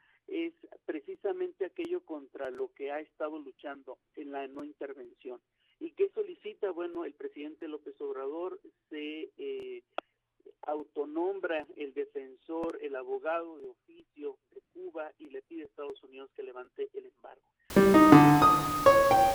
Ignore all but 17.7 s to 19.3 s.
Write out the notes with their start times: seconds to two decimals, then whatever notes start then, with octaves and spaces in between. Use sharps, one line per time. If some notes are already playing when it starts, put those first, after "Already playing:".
17.76 G3
17.94 D#4
18.12 D3
18.42 D#6
18.86 C#5
19.11 G5